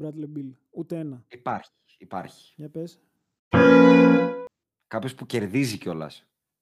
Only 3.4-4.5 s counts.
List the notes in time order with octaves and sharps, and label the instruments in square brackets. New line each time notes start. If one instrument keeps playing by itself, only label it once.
[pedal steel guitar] F3 A#3 C#4 [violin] B4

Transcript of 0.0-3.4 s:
τον Bradley Beal. Ούτε ένα. Υπάρχει, υπάρχει. Για πες.